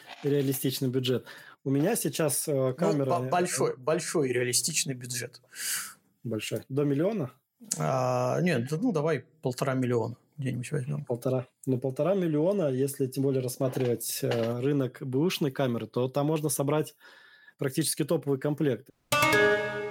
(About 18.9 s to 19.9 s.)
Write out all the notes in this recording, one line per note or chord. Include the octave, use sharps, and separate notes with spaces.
D4
D#4
G#3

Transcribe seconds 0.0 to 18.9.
реалистичный бюджет. У меня сейчас э, ну, камера... Ну, большой, большой реалистичный бюджет. Большой. До миллиона? А, нет, ну давай полтора миллиона где-нибудь возьмем. Полтора. Ну, полтора миллиона, если тем более рассматривать э, рынок бэушной камеры, то там можно собрать практически топовый комплект.